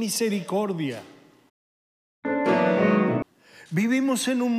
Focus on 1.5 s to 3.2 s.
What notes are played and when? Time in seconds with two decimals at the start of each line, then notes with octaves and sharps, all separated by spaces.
2.25 C#4 D4 A4 C5
2.46 E3 F#3 A#3 B3 E4
2.77 D#3 G#3 F#4 D#5
3.07 B2 D3 E4